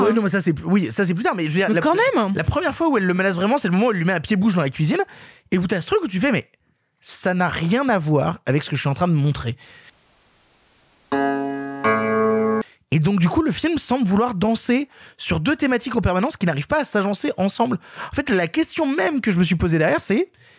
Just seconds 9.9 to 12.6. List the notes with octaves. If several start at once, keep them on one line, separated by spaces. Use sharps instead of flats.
C#3
A2